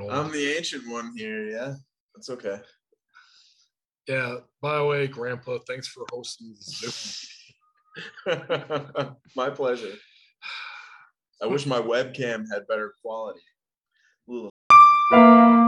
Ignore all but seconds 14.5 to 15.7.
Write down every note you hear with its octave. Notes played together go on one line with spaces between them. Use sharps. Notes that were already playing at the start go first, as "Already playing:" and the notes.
D6 D7
A#3 B4 E5 F5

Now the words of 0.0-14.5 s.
old. I'm the ancient one here, yeah. That's okay. yeah, by the way, Grandpa, thanks for hosting this my pleasure. I wish my webcam had better quality. little